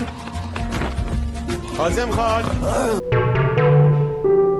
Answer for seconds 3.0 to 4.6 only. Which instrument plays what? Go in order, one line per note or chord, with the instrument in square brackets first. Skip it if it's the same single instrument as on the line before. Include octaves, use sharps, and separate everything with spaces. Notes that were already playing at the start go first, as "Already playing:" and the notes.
Already playing: [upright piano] B4
[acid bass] B2 [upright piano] A4
[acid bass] C3 [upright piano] A4
[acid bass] D3 [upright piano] B4
[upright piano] A4
G4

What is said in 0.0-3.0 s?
کاظم خان.